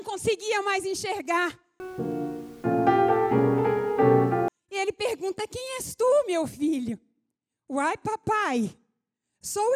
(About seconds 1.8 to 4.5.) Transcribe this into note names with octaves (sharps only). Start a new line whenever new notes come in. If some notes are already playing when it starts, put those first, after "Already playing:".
Already playing: F#4
D3 F3 A#3
A#2 F3 A3 C#4 F4
F4 G4
G4 A4
B2 G3 A#3 C#4 G#4 A#4
A4
G#4 A#4
B2 F#3 A3 C#4 G4 A4
F4 G4